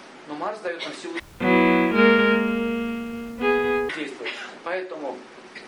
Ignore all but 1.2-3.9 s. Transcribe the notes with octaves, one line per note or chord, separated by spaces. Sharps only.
F#3 B3 E4
G#3 A#3 A#4
A#3
B3 G#4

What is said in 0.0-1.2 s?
но Марс дает нам силу